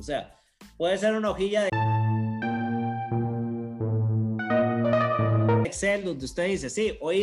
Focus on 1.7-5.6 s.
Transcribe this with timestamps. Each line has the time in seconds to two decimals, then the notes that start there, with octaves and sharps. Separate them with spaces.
1.72 A2 A5
2.42 A#2 G5
3.11 A#2
3.80 A2
4.39 F#5
4.50 A#2 D#5
4.85 D5
4.93 D#5
5.01 D5
5.19 A2
5.48 A#4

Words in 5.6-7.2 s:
Excel donde usted dice, sí, hoy